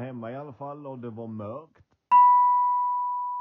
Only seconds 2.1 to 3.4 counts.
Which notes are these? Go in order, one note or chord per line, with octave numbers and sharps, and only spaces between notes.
B5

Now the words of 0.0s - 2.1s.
hemma i alla fall och det var mörkt.